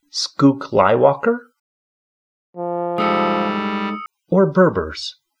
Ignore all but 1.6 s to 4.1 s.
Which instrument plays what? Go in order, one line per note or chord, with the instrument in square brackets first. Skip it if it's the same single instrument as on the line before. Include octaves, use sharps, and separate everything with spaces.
[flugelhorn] F3
[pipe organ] G3 [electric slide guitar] G#3 D#4 A4 [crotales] D#6 E6 C#7